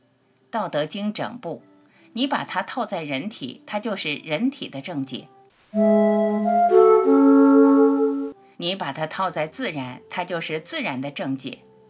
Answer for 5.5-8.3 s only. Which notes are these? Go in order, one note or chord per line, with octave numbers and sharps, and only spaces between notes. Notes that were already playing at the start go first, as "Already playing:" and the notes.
G#3 E5
F5
F#4 A4
C#4 A4